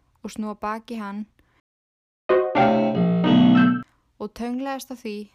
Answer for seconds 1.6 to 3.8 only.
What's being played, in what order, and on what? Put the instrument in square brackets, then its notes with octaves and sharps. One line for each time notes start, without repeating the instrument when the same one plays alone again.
[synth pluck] F#4 C5 D#5
[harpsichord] A2 C3 [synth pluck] D4 F5 G5
[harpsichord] A#1
[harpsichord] B1 D3 A3 [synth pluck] D#4
[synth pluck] E6 G6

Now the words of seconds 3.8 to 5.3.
og tönglegast af því